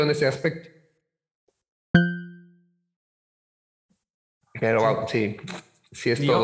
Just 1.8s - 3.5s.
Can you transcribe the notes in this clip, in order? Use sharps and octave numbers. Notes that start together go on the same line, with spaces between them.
F3 F#6 G6